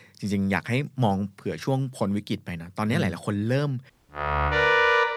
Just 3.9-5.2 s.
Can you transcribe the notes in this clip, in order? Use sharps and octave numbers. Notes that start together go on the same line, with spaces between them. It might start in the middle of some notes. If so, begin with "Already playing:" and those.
D2
A#4 B4 D5